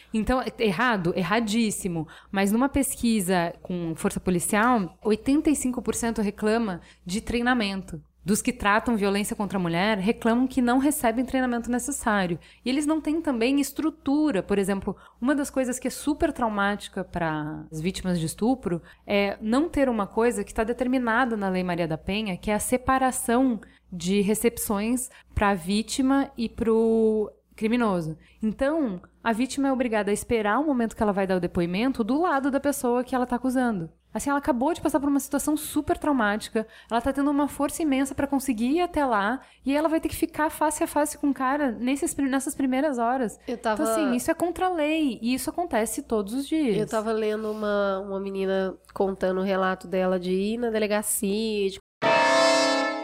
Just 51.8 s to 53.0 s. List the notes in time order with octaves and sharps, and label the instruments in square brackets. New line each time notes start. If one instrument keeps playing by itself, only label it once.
[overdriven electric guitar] C#4 C5 [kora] D#4 D5 [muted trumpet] A4 [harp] E5 A#5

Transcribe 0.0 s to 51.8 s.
Então, errado, erradíssimo. Mas numa pesquisa com força policial, 85% reclama de treinamento. Dos que tratam violência contra a mulher reclamam que não recebem treinamento necessário. E eles não têm também estrutura. Por exemplo, uma das coisas que é super traumática para as vítimas de estupro é não ter uma coisa que está determinada na Lei Maria da Penha, que é a separação de recepções para a vítima e para o criminoso. Então, a vítima é obrigada a esperar o momento que ela vai dar o depoimento do lado da pessoa que ela tá acusando. Assim, ela acabou de passar por uma situação super traumática, ela tá tendo uma força imensa para conseguir ir até lá, e ela vai ter que ficar face a face com o cara nesses, nessas primeiras horas. Eu tava... Então, assim, isso é contra a lei, e isso acontece todos os dias. Eu tava lendo uma, uma menina contando o relato dela de ir na delegacia, de